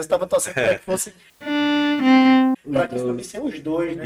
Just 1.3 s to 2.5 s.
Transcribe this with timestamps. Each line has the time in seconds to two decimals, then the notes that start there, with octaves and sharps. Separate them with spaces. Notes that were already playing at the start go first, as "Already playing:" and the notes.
1.44 D4
2.03 C4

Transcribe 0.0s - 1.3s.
Estava torcendo para que fosse